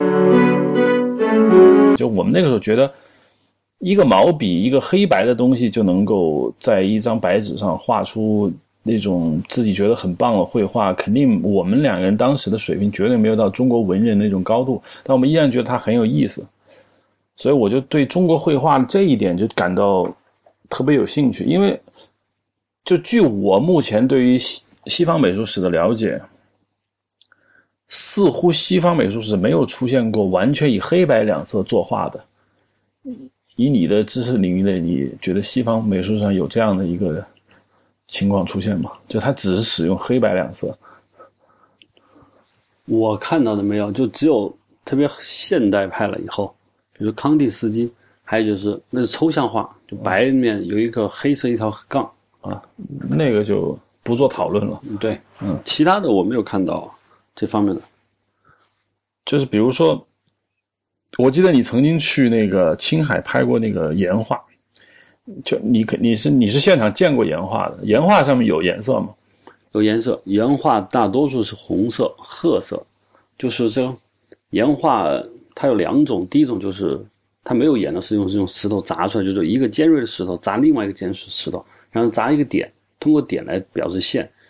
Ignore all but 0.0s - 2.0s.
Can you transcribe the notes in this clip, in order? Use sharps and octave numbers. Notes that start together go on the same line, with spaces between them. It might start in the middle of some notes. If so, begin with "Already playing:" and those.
Already playing: D3 F#3
B3 B4
B3 B4
G#3 A3 C#4 A4
F#3 F#4